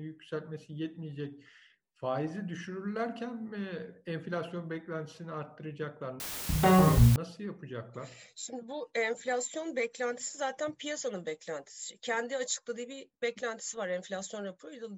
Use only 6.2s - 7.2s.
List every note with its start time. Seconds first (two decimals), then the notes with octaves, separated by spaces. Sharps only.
6.49 D#3
6.63 F#3
6.78 D#3
6.87 C3
6.97 A#2